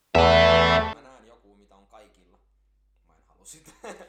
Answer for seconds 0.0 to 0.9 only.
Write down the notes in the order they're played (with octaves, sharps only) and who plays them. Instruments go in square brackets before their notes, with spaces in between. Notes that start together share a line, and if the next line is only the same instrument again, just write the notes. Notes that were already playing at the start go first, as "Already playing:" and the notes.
[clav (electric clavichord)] E2 [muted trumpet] A3 [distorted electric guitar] B4 E5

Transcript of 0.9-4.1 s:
mä näen joku, mitä on kaikilla, mä en halua sitä.